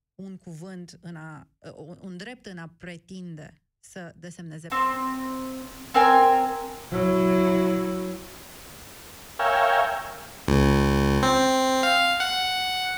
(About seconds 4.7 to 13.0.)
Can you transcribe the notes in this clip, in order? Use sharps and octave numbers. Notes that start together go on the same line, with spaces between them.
C4
C4 A#4 G5 G#5
F#3 E4
A#4 C#5 E5 F5 G5 G#5
C#2
C4
F5
F#5